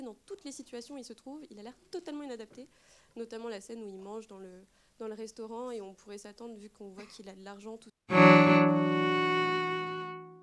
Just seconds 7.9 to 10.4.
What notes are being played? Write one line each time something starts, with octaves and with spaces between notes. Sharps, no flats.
E3 F#3 D4
F#4